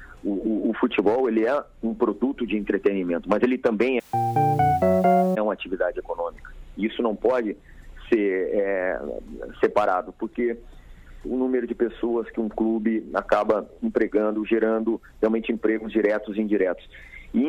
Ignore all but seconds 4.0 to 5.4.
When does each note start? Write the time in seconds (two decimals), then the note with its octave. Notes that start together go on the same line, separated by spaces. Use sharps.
4.13 A#2 G5
4.36 D3 G5
4.59 F2 F#5
4.82 F#3 E5
5.04 F#3 F5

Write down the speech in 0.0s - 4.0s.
o, o, o futebol ele é um produto de entretenimento, mas ele também